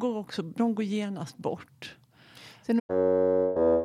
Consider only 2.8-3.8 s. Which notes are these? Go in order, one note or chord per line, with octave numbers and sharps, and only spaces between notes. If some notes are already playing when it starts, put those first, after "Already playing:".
F#2
E2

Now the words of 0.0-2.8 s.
går också, de går genast bort. Sen